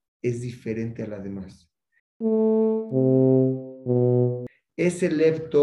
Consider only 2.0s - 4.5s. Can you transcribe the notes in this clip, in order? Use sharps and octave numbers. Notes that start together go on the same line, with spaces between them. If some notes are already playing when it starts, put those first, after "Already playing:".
A3
C3
B2